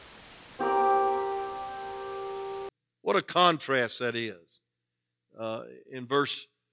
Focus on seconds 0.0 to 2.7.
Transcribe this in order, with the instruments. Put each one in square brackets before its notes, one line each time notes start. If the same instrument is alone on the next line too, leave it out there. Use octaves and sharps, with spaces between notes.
[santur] C4 G4 A#4 D5